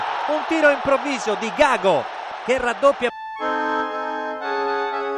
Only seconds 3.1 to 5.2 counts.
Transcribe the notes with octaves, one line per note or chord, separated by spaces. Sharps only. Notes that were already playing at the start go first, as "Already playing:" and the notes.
Already playing: A5
C#6
C4 D#4 A4 G#5 C6
C4 D#4 A4
C#4 G#4 F#5 A5
F#5 A5
C#4 G#4 E5
F#5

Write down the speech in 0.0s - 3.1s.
Un tiro improvviso di Gago che raddoppia